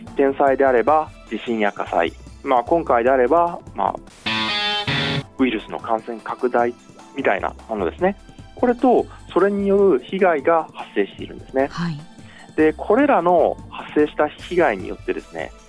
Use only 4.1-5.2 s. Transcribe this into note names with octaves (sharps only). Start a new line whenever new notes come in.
A2
G#4 D#5
D#2 C#3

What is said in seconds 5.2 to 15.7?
ウイルスの感染拡大みたいなものですね。これとそれによる被害が発生しているんですね。はい。でこれらの発生した被害によってですね